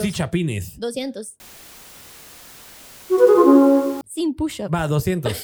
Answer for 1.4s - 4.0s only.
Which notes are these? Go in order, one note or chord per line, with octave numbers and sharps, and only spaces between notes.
F#4
B4
G#4
F4
C#4